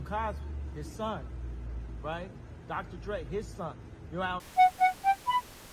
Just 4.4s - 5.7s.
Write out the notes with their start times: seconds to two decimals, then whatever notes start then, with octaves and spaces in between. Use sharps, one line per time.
4.57 F#5
4.80 F#5
5.03 G5
5.27 B5